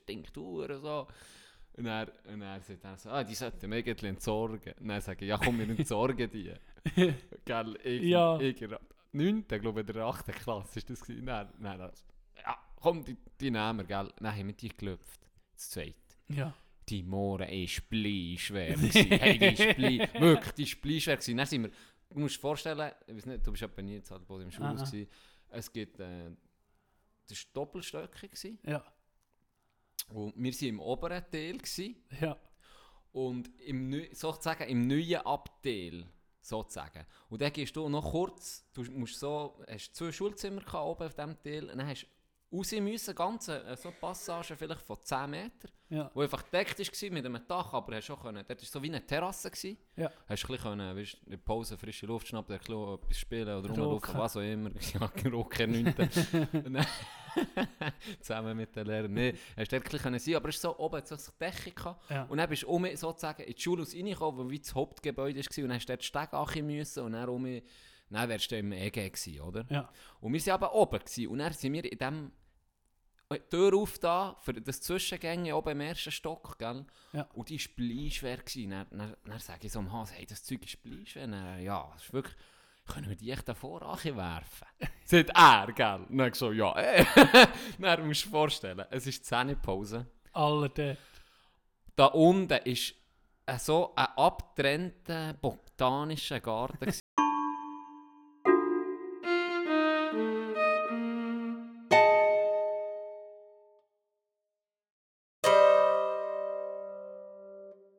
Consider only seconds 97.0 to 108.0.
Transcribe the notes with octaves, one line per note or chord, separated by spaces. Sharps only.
D4 A5 B5 C#6
D4 F4 F#4 A4 F#5
F4
D#4
A3
D#5
A#3
G#4 D#5 F#5 A5
G3 C5 D#5